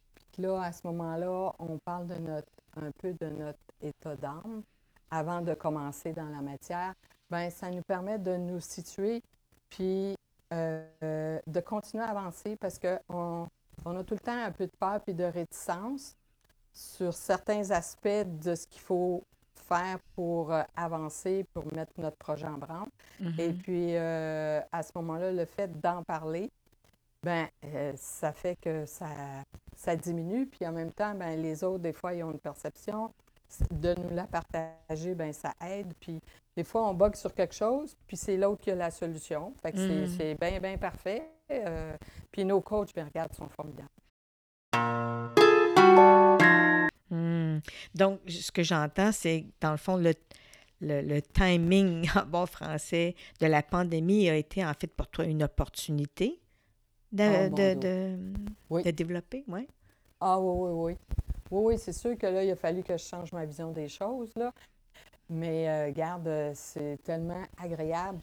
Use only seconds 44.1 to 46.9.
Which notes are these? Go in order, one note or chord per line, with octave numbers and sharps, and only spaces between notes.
A#2
F4 G#4 A4
G3 F#4
D5 A5
F3 D#4 G#6 A#6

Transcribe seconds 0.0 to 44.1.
puis là, à ce moment-là, on parle un peu de notre état d'âme avant de commencer dans la matière, ben ça nous permet de nous situer, puis de continuer à avancer parce qu'on on a tout le temps un peu de peur puis de réticence sur certains aspects de ce qu'il faut faire pour euh, avancer, pour mettre notre projet en branle. Et Mhm. puis, euh, à ce moment-là, le fait d'en parler, ben, euh, ça fait que ça, ça diminue. Puis en même temps, ben, les autres, des fois, ils ont une perception. De nous la partager, ben, ça aide. Puis des fois, on bug sur quelque chose, puis c'est l'autre qui a la solution. Fait que c'est- Mhm. c'est bien, bien parfait. Puis nos coachs, bien, regarde, sont formidables.